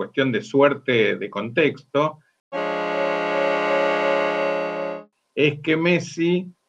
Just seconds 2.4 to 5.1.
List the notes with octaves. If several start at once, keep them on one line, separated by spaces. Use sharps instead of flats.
F3 G#3 D4 C#5